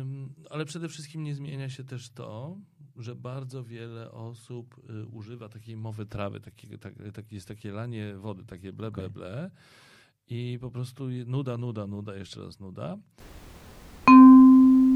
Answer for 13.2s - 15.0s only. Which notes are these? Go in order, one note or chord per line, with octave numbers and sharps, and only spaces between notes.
C4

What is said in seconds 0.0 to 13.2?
ale przede wszystkim nie zmienia się też to, że bardzo wiele osób y, używa takiej mowy trawy, takiego, tak, tak, jest takie lanie wody, takie ble, ble, ble i po prostu nuda, nuda, nuda, jeszcze raz nuda.